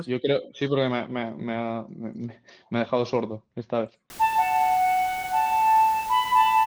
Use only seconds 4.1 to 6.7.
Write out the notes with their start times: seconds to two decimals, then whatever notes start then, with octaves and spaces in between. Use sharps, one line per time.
4.20 A5
4.38 F#5
5.33 A5
6.09 B5
6.34 A5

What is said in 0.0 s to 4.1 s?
Yo creo, sí, porque me, me, me, ha, me, ha, dejado sordo esta vez.